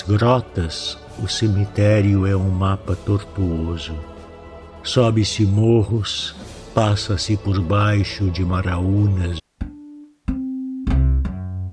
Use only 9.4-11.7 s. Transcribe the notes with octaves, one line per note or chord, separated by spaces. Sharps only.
D4
C4
C2 C3
F#2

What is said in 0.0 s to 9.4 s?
grotas, o cemitério é um mapa tortuoso. Sobe-se morros, passa-se por baixo de maraúnas